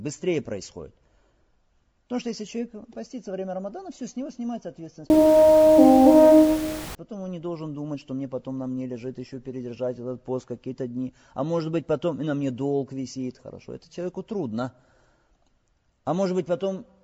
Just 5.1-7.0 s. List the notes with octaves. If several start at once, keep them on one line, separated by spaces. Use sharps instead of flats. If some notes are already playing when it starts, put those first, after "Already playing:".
Already playing: D#4
C4
D#4